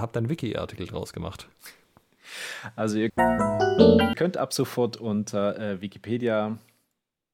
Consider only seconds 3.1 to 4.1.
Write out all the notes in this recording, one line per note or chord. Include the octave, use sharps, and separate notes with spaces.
A#1 A#2 C5 E5 F#5 A#5
G#2 B4 E5
F#4 G4 F#6
F2 A3 A#3 C#4 D4
G5 B5 F6 G6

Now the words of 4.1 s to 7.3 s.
könnt ab sofort unter äh, Wikipedia,